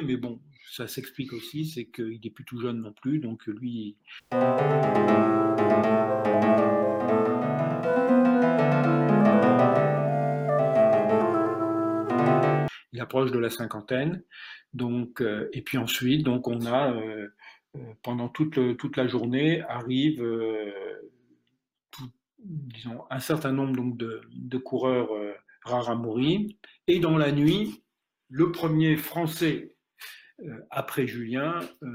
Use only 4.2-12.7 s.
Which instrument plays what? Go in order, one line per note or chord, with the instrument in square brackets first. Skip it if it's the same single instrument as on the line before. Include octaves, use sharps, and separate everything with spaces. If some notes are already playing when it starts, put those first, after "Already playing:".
[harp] B2 [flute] C5
[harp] C3
[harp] D3 [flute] G#4
[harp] C3 [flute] A4
[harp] G#2 [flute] G#4
[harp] G#2 [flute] F4
[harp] A2 [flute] E4
[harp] G#2 [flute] F4
[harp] A2
[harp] A2 [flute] A4
[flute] C5
[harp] G#2
[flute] E5
[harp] A2
[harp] G#2 [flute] D5
[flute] C5
[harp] B2
[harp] A2 [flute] A4
[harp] B2
D3
E3
F3
[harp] F3 [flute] B4
[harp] C4
[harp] B3 [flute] C5
[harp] F3
[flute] B4
[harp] E3
[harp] D3 [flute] A4
[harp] F3
[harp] F3 [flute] E4
[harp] G#3 [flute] F4
[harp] A2 [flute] D5
[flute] B4
[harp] B2 [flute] C5
[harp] C3 [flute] D5
[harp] D3
[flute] E5
F5
D5
[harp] C3 [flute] E5
[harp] A2
G#2
[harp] A2 [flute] A4
[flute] F4
E4
F4
E4
G#4
[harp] B2 [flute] F4
[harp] D3
C3
D3